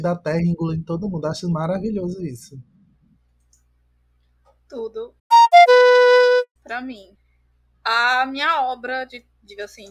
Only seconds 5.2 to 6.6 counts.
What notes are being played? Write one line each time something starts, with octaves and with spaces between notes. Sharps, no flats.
A#5
F5
B4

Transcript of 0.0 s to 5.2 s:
da terra engolindo todo mundo. Acho maravilhoso isso. Tudo